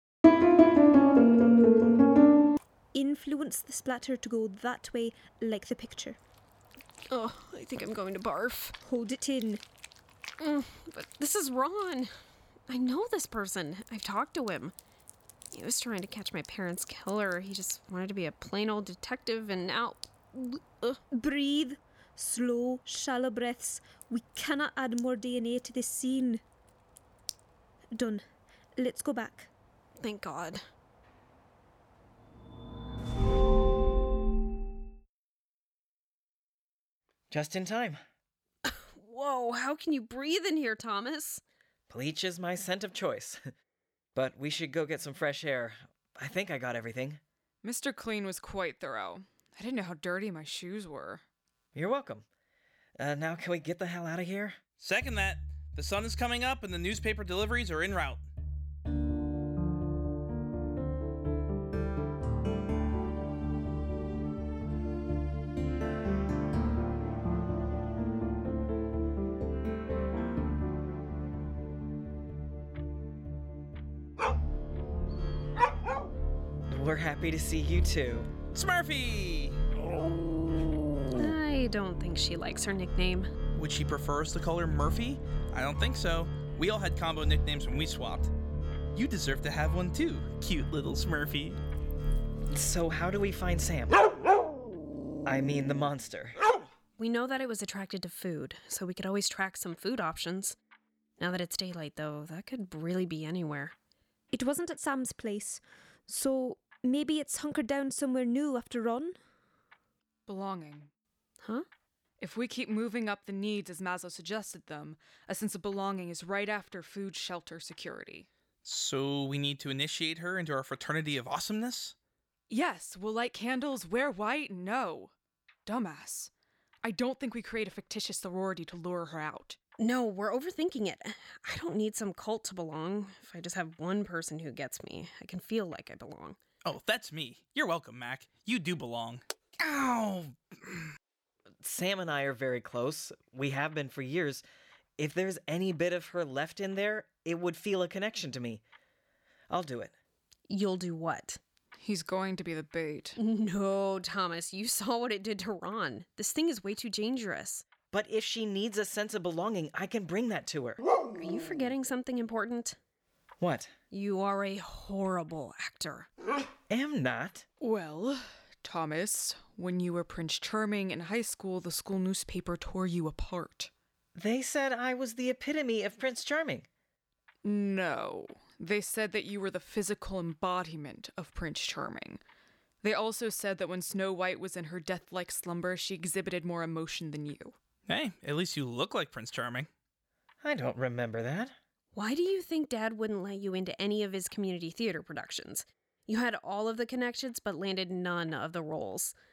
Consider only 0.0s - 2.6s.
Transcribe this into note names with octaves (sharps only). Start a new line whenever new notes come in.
E4
F4
E4
D4
C#4
A#3
A#3
A3
A#3
C#4
D4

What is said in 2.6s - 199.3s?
Influence the splatter to go that way, like the picture. Oh, I think I'm going to barf. Hold it in. Mm, but this is Ron. I know this person. I've talked to him. He was trying to catch my parents' killer. He just wanted to be a plain old detective, and now. Ugh. Breathe. Slow, shallow breaths. We cannot add more DNA to this scene. Done. Let's go back. Thank God. Just in time. Whoa, how can you breathe in here, Thomas? Bleach is my scent of choice. but we should go get some fresh air. I think I got everything. Mr. Clean was quite thorough. I didn't know how dirty my shoes were. You're welcome. Uh, now, can we get the hell out of here? Second that. The sun is coming up and the newspaper deliveries are en route. We're happy to see you too. Smurfy! I don't think she likes her nickname. Would she prefer us to call her Murphy? I don't think so. We all had combo nicknames when we swapped. You deserve to have one too, cute little Smurfy. So, how do we find Sam? I mean, the monster. We know that it was attracted to food, so we could always track some food options. Now that it's daylight, though, that could really be anywhere. It wasn't at Sam's place, so maybe it's hunkered down somewhere new after Ron? Belonging. Huh? If we keep moving up the needs as Maslow suggested them, a sense of belonging is right after food, shelter, security. So we need to initiate her into our fraternity of awesomeness? Yes, we'll light candles, wear white, no. Dumbass. I don't think we create a fictitious sorority to lure her out. No, we're overthinking it. I don't need some cult to belong. If I just have one person who gets me, I can feel like I belong. Oh, that's me. You're welcome, Mac. You do belong. Ow! Sam and I are very close. We have been for years. If there's any bit of her left in there, it would feel a connection to me. I'll do it. You'll do what? He's going to be the bait. No, Thomas, you saw what it did to Ron. This thing is way too dangerous. But if she needs a sense of belonging, I can bring that to her. Are you forgetting something important? What? You are a horrible actor. Am not. Well, Thomas, when you were Prince Charming in high school, the school newspaper tore you apart. They said I was the epitome of Prince Charming. No, they said that you were the physical embodiment of Prince Charming. They also said that when Snow White was in her death like slumber, she exhibited more emotion than you. Hey, at least you look like Prince Charming. I don't remember that. Why do you think Dad wouldn't let you into any of his community theater productions? You had all of the connections, but landed none of the roles.